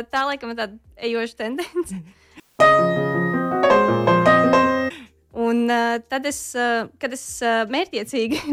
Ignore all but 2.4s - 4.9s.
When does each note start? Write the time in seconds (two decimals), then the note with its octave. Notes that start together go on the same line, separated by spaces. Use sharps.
2.59 C#3 D#5
2.79 F3
2.96 C#3
3.14 F3
3.33 C4
3.51 F#4
3.63 C#5
3.70 G#3 C5
3.88 A#2
4.07 F3 C5
4.26 C4 D#5
4.44 C4
4.53 C5
4.63 C4